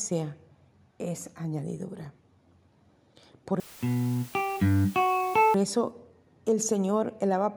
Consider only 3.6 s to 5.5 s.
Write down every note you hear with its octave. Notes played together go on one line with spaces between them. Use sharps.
B2
G4
G2
F#4
A4